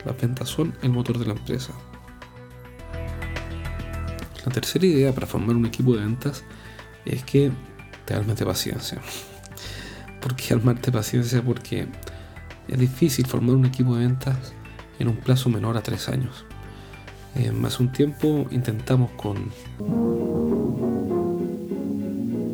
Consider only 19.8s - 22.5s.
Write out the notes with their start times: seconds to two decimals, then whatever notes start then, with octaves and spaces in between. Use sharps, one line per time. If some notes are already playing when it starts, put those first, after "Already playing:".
Already playing: G#2
19.88 D#3 A#3
20.03 F3
20.18 G#3 D#4 A#4
20.34 D#2
20.49 C#3 G#3 D#4 G#4
20.64 B2
20.80 A#3 C#4 F#4
20.94 G#2
21.10 F3 B3 F4 G#4
21.25 F3
21.40 G#3 B3
21.55 F3
21.71 G#3 C#4
21.86 G#2
22.02 F#3 C#4
22.16 A#2
22.31 F3 B3 D#4 G#4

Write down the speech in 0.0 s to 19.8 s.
Las ventas son el motor de la empresa. La tercera idea para formar un equipo de ventas es que te armes paciencia. ¿Por qué armarte paciencia? Porque es difícil formar un equipo de ventas en un plazo menor a tres años. Eh, hace un tiempo intentamos con